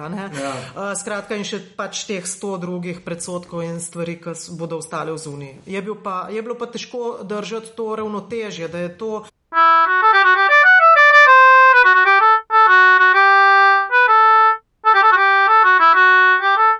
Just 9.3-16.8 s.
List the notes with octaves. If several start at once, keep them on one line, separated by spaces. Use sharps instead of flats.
E4
F#4
A4
G4
F#4
G4
D5
F#5
E5
D5
D5
C5
B4
F#4
F#4
G4
A4
A4
F#4
F#4
G4
B4
A4
A4
G4
A4
F#4
G4
A4
F#4
E4
F#4
G4
A4